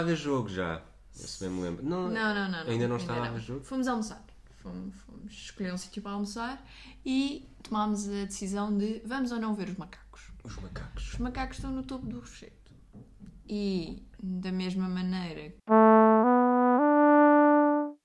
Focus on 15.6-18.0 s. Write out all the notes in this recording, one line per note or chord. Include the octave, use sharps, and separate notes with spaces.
A3
B3
D4